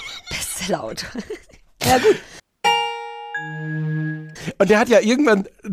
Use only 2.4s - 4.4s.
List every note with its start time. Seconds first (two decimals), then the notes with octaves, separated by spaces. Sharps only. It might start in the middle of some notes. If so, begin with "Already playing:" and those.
2.65 A#4 G#5 A#5
3.34 D#3 G#6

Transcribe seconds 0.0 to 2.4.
Laut. Ja, gut.